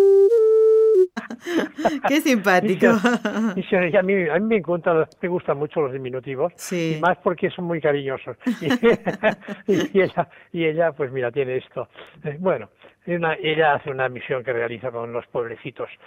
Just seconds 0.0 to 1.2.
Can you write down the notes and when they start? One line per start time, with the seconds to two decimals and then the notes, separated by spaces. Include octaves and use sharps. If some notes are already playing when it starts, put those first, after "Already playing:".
Already playing: G4
0.30 A#4
0.38 A4
0.95 F#4